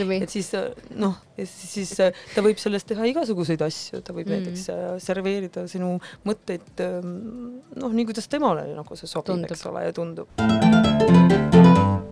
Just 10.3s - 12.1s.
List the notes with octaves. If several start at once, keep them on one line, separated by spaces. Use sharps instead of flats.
A2 F5
E5
E3 A3 G5
F5
D2 E5
A4
C3 F3
B4
D2 G4
C3 F3 A4
B4
G2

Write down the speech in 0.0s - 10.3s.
Et siis äh, noh, siis, ta võib sellest teha igasuguseid asju, ta võib Mm. näiteks serveerida sinu mõtteid ähm, noh, nii kuidas temale nagu see sobib, eks ole, ja tundub,